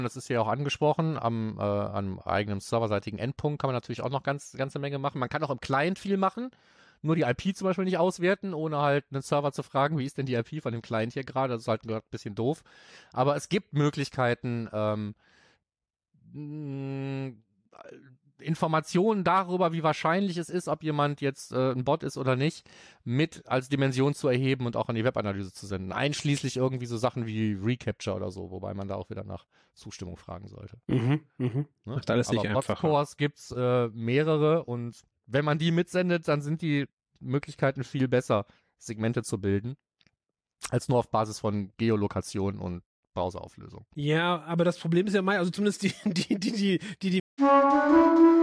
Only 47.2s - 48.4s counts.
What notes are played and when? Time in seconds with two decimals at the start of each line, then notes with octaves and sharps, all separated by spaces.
47.39 C#4
47.71 D4
47.90 E4
48.17 E4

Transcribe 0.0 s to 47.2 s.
das ist ja auch angesprochen, am, äh, am eigenen serverseitigen Endpunkt kann man natürlich auch noch ganz ganze Menge machen. Man kann auch im Client viel machen, nur die IP zum Beispiel nicht auswerten, ohne halt einen Server zu fragen, wie ist denn die IP von dem Client hier gerade. Das ist halt ein bisschen doof. Aber es gibt Möglichkeiten, ähm, mh, Informationen darüber, wie wahrscheinlich es ist, ob jemand jetzt äh, ein Bot ist oder nicht, mit als Dimension zu erheben und auch an die Webanalyse zu senden. Einschließlich irgendwie so Sachen wie Recapture oder so, wobei man da auch wieder nach Zustimmung fragen sollte. Mhm, mhm. Ne? Macht alles nicht Aber einfacher. Bot-Scores gibt's äh, mehrere und wenn man die mitsendet, dann sind die Möglichkeiten viel besser, Segmente zu bilden, als nur auf Basis von Geolokation und Browserauflösung. Ja, aber das Problem ist ja mal, also zumindest die, die, die, die, die, die